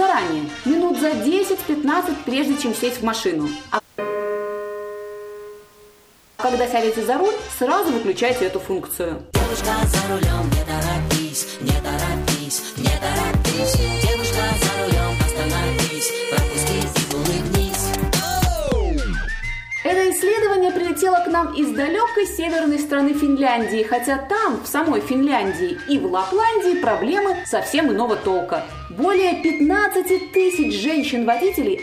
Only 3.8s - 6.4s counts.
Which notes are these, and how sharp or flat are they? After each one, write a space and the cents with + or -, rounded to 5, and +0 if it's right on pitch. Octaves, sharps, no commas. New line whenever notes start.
G#3 +0 D#5 -25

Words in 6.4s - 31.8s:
когда сядете за руль, сразу выключайте эту функцию. Девушка за рулем, не торопись, не торопись, не торопись. Девушка за рулем, остановись, пропусти и улыбнись. Это исследование прилетело к нам из далекой северной страны Финляндии, хотя там, в самой Финляндии и в Лапландии проблемы совсем иного толка. Более 15 тысяч женщин-водителей